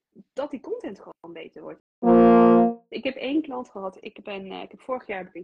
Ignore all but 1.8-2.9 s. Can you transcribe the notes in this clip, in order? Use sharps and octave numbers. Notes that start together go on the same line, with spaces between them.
F3 A#3